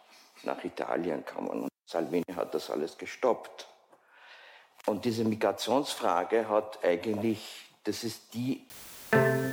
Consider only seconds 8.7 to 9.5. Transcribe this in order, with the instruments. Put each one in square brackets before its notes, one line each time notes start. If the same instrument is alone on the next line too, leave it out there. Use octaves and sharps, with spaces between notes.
[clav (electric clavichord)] C3 A3 [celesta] A6